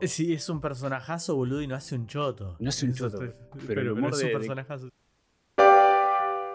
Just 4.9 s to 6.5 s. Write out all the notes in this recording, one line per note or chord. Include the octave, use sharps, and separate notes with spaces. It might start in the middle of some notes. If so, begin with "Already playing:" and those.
G4 B4 D5 F5 G5 D6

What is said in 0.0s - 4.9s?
Sí, es un personajazo, boludo, y no hace un choto. No hace un Eso choto, es- pero el humor es de- un de- personajazo.